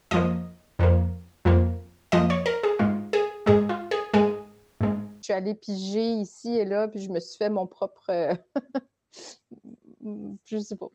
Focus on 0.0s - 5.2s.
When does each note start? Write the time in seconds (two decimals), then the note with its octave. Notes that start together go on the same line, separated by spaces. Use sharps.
0.11 F2 F3 A#3 D#5
0.79 F2 F3 A#3
1.45 F2 F3 A#3
2.12 F2 F3 A#3 D#5
2.30 C#5
2.46 A#4
2.63 G#4
2.79 G#2 G#3 F4
3.13 G#4
3.46 G#2 G#3 G#4
3.69 F4
3.91 G#4
4.14 G#2 G#3 G#4
4.81 G#2 G#3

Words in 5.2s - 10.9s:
suis allée piger ici et là, puis je me suis fait mon propre, je sais pas.